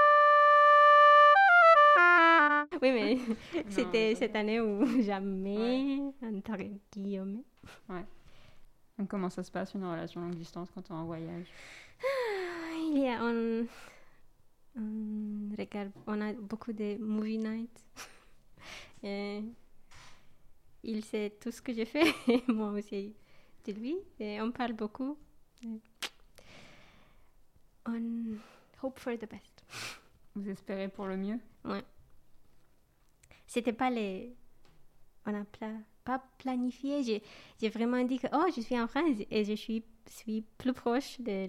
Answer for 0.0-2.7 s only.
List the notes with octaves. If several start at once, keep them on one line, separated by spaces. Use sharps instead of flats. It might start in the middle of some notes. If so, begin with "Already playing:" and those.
Already playing: D5
G5
F5
E5
D5
F4
E4
D4
D4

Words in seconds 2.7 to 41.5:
Oui, mais c'était cette année où jamais, entre guillemets. Donc, comment ça se passe une relation longue distance quand on est en voyage? Il y a, on, on regarde, on a beaucoup de movie nights. Et il sait tout ce que je fais, et moi aussi de lui. Et on parle beaucoup. On hope for the best. Vous espérez pour le mieux C'était pas les. On a pla- pas planifié. J'ai, vraiment dit que oh, je suis en France et je suis, suis plus proche de